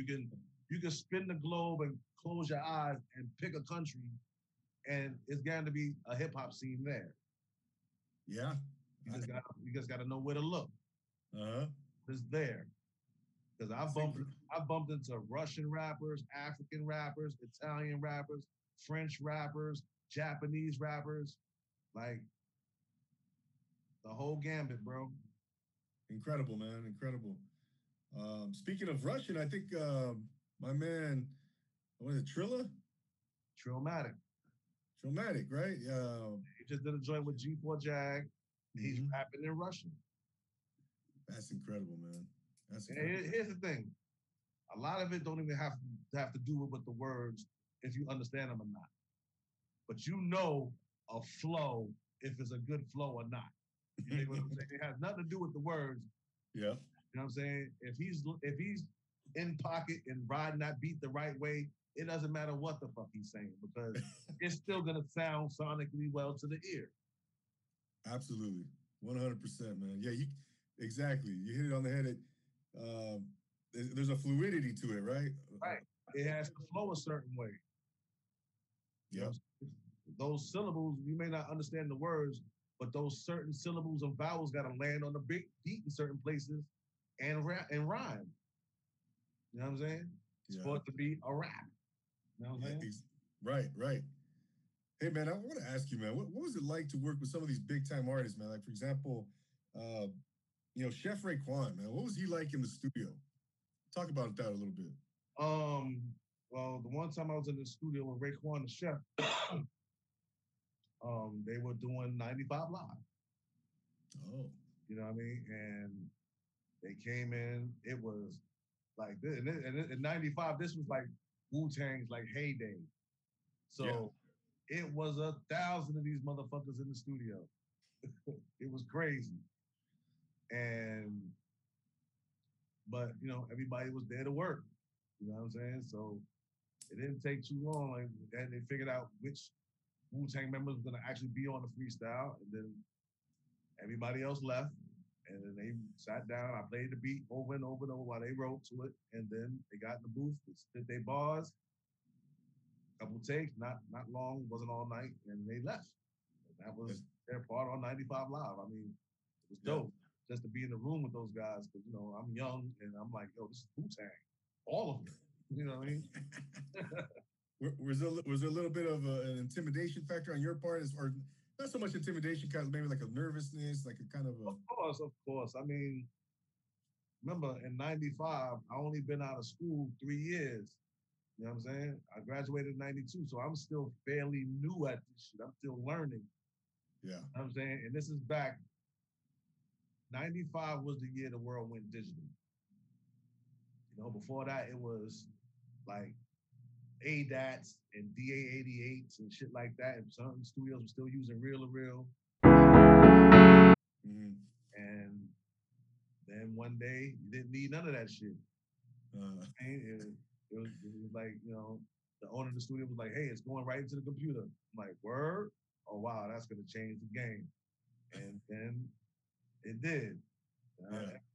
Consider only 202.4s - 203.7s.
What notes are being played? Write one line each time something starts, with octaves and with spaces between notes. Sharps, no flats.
C#2 C#3 E3 B3 E4
C#2 C#3 E3 B3 E4
C#3 F#3 A3
C#3 F#3 A3